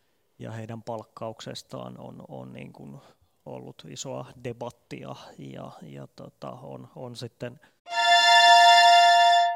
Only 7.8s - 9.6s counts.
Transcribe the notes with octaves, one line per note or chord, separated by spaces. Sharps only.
F5 A#5 A6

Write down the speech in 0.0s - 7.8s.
ja heidän palkkauksestaan on, on niin kuin ollut isoa debattia ja, ja tota, on, on sitten